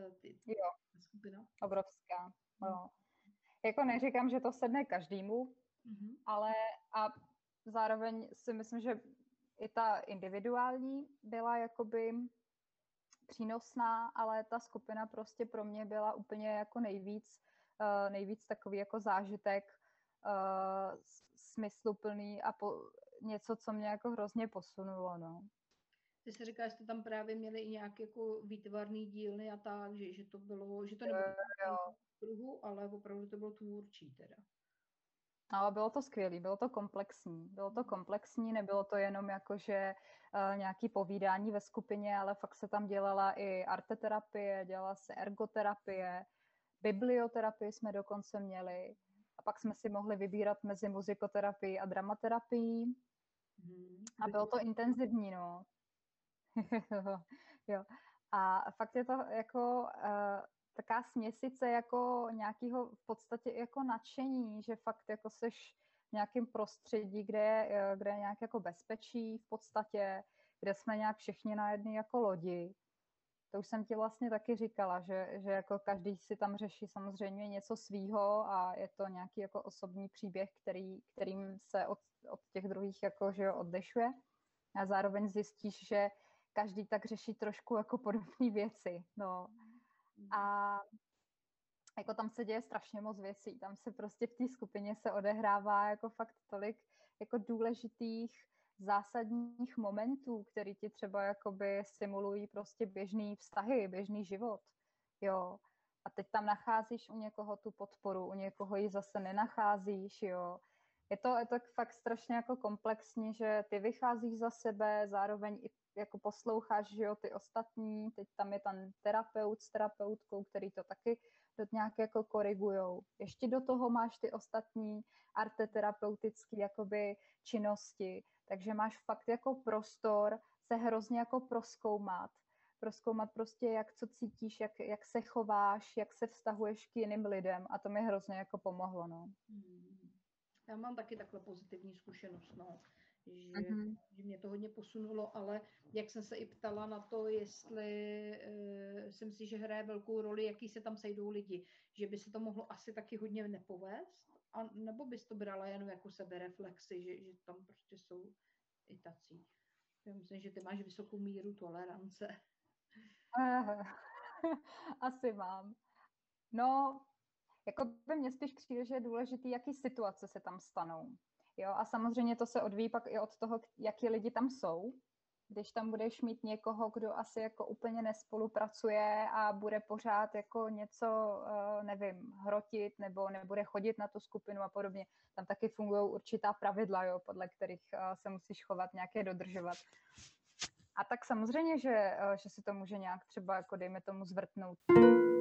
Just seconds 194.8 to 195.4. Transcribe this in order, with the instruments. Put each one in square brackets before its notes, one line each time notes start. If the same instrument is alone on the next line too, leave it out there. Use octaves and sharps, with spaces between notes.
[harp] F4
A#3
B4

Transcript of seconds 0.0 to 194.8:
Ty, ty jo, skupina. obrovská. No. Jako neříkám, že to sedne každému, mm-hmm. ale a zároveň si myslím, že i ta individuální byla jakoby přínosná, ale ta skupina prostě pro mě byla úplně jako nejvíc, uh, nejvíc takový jako zážitek uh, smysluplný a po, něco, co mě jako hrozně posunulo, no. Ty jsi říkala, že jste tam právě měli i nějaké jako výtvarný dílny a tak, že, že to bylo, že to nebylo jo, jo kruhu, ale opravdu to bylo tvůrčí teda. Ale bylo to skvělé, bylo to komplexní. Bylo to komplexní, nebylo to jenom jako, že uh, nějaký povídání ve skupině, ale fakt se tam dělala i arteterapie, dělala se ergoterapie, biblioterapii jsme dokonce měli. A pak jsme si mohli vybírat mezi muzikoterapií a dramaterapií. Hmm. A bylo to intenzivní, no. jo. A fakt je to jako uh, taká směsice jako nějakého v podstatě jako nadšení, že fakt jako seš v nějakém prostředí, kde je, kde je nějak jako bezpečí v podstatě, kde jsme nějak všichni na jedné jako lodi. To už jsem ti vlastně taky říkala, že, že jako každý si tam řeší samozřejmě něco svýho a je to nějaký jako osobní příběh, který, kterým se od, od těch druhých jako, že jo, odlišuje. A zároveň zjistíš, že každý tak řeší trošku jako podobné věci. No. A jako tam se děje strašně moc věcí. Tam se prostě v té skupině se odehrává jako fakt tolik jako důležitých zásadních momentů, který ti třeba jakoby simulují prostě běžný vztahy, běžný život. Jo. A teď tam nacházíš u někoho tu podporu, u někoho ji zase nenacházíš, jo. Je to, je to fakt strašně jako komplexní, že ty vycházíš za sebe, zároveň i jako posloucháš, že jo, ty ostatní, teď tam je ten terapeut s terapeutkou, který to taky do nějak jako korigujou. Ještě do toho máš ty ostatní arteterapeutické jakoby činnosti, takže máš fakt jako prostor se hrozně jako proskoumat, proskoumat prostě, jak co cítíš, jak, jak se chováš, jak se vztahuješ k jiným lidem a to mi hrozně jako pomohlo, no. Hmm. Já mám taky takhle pozitivní zkušenost, no že, uh-huh. že mě to hodně posunulo, ale jak jsem se i ptala na to, jestli uh, si že hraje velkou roli, jaký se tam sejdou lidi, že by se to mohlo asi taky hodně nepovést, a, nebo bys to brala jenom jako sebereflexy, že, že tam prostě jsou i tací. Já myslím, že ty máš vysokou míru tolerance. Asi mám. No, jako by mě spíš přijde, že je důležitý, jaký situace se tam stanou. Jo, a samozřejmě to se odvíjí pak i od toho, jaký lidi tam jsou. Když tam budeš mít někoho, kdo asi jako úplně nespolupracuje a bude pořád jako něco, eh, nevím, hrotit nebo nebude chodit na tu skupinu a podobně, tam taky fungují určitá pravidla, jo, podle kterých eh, se musíš chovat, nějaké dodržovat. A tak samozřejmě, že, eh, že si to může nějak třeba, jako dejme tomu, zvrtnout,